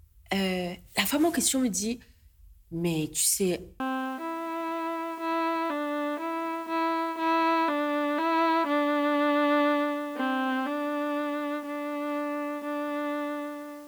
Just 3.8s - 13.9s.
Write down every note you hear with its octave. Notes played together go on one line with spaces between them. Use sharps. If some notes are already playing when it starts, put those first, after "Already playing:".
Already playing: C4
E4
E4
D4
E4
E4
E4
D4
E4
D4
C4
D4
D4
D4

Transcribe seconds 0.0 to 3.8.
euh, la femme en question me dit Mais tu sais,